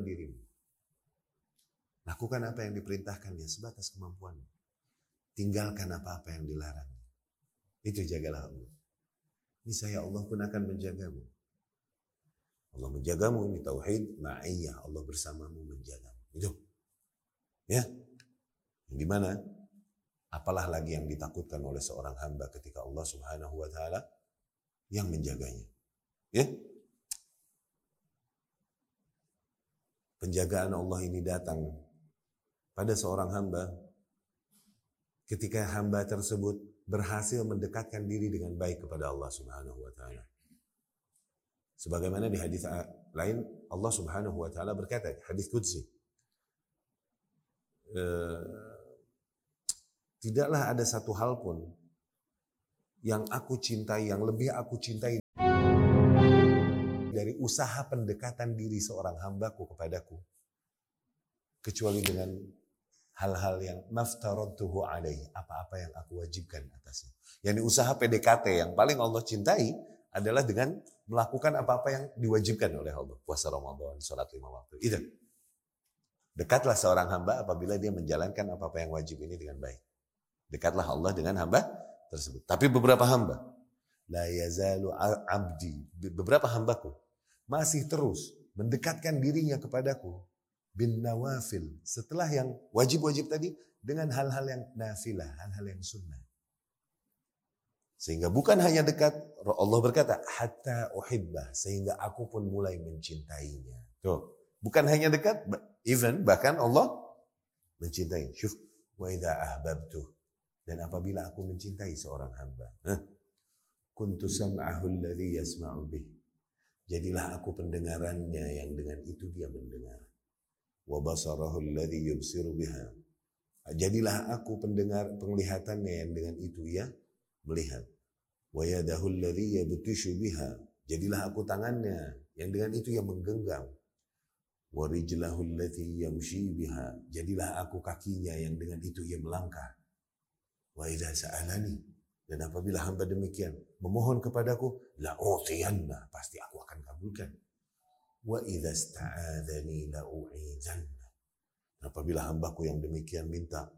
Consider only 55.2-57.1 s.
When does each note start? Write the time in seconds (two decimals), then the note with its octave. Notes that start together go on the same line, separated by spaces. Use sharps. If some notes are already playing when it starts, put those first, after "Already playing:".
55.39 G1 F2 C3 F3 G#3 F#4
56.17 G4